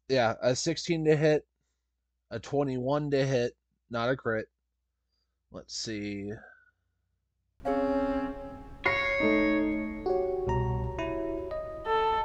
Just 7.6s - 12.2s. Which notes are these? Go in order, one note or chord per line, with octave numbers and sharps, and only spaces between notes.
C4 C#4 G#4 C#5 F5
C#5 A#6 C7 C#7
A3 D#4
F#4 G4 C#5
C2 B2 A#5
E4
D#5
A4